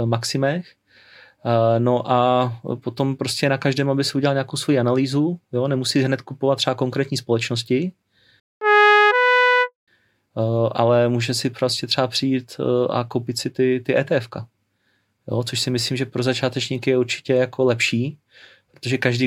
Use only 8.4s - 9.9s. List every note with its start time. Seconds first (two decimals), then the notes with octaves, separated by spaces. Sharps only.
8.64 G#4
9.12 B4